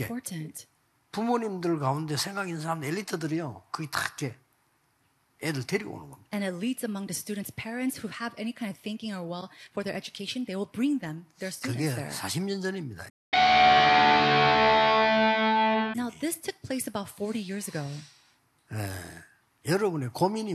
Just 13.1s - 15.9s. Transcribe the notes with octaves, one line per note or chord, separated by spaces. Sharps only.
A3 F#5